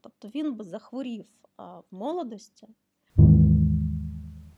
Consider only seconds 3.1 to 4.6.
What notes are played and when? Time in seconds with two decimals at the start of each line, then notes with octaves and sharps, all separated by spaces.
3.18 D#2 G#2 D#3 E3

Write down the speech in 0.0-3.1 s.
Тобто він би захворів е, в молодості,